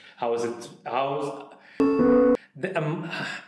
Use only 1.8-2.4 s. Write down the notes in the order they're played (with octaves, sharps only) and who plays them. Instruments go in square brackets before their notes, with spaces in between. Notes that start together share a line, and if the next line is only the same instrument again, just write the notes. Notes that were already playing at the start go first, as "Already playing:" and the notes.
Already playing: [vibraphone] C#4 [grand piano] A4
[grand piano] B3